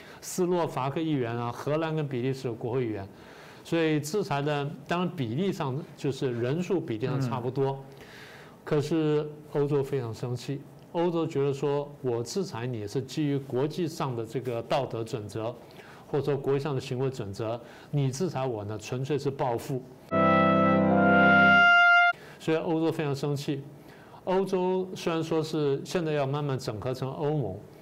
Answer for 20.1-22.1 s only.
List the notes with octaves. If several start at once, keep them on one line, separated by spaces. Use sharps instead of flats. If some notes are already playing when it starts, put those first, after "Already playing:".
Already playing: G2 E3 G3 C4 E5
F5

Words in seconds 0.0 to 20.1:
斯洛伐克议员啊，荷兰跟比利时的国会议员，所以制裁的当然比例上就是人数比例上差不多，可是欧洲非常生气，欧洲觉得说我制裁你是基于国际上的这个道德准则，或者说国际上的行为准则，你制裁我呢纯粹是报复，